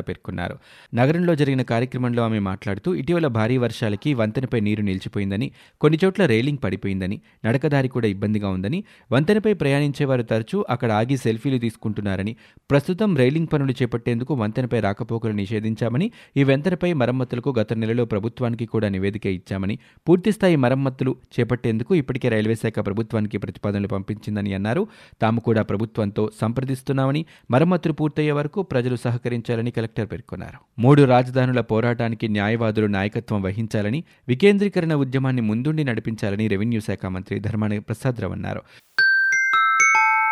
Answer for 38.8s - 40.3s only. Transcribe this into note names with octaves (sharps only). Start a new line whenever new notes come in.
G6
C7
E6
C#7
A5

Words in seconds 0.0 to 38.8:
పేర్కొన్నారు. నగరంలో జరిగిన కార్యక్రమంలో ఆమె మాట్లాడుతూ ఇటీవల భారీ వర్షాలకి వంతెనపై నీరు నిలిచిపోయిందని కొన్ని చోట్ల రైలింగ్ పడిపోయిందని నడకదారి కూడా ఇబ్బందిగా ఉందని వంతెనపై ప్రయాణించేవారు తరచూ అక్కడ ఆగి సెల్ఫీలు తీసుకుంటున్నారని ప్రస్తుతం రైలింగ్ పనులు చేపట్టేందుకు వంతెనపై రాకపోకలు నిషేధించామని ఈ వంతెనపై మరమ్మతులకు గత నెలలో ప్రభుత్వానికి కూడా నివేదిక ఇచ్చామని పూర్తిస్థాయి మరమ్మతులు చేపట్టేందుకు ఇప్పటికే రైల్వే శాఖ ప్రభుత్వానికి ప్రతిపాదనలు పంపించిందని అన్నారు. తాము కూడా ప్రభుత్వంతో సంప్రదిస్తున్నామని మరమ్మతులు పూర్తయ్యే వరకు ప్రజలు సహకరించాలని కలెక్టర్ పేర్కొన్నారు. మూడు రాజధానుల పోరాటానికి న్యాయవాదులు నాయకత్వం వహించాలని వికేంద్రీకరణ ఉద్యమాన్ని ముందుండి నడిపించాలని రెవెన్యూ శాఖ మంత్రి ధర్మాన ప్రసాదరావు అన్నారు.